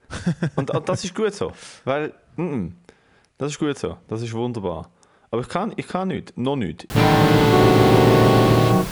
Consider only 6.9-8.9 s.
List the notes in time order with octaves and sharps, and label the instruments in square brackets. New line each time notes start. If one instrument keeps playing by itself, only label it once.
[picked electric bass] A1 [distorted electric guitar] A#2 G3 [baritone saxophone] D3 [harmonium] D#3
[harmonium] C3 D#3 F#4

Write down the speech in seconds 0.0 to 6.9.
und, und, das ist gut so. Weil, mm, das ist gut so. Das ist wunderbar. Aber ich kann, ich kann nicht, noch nicht.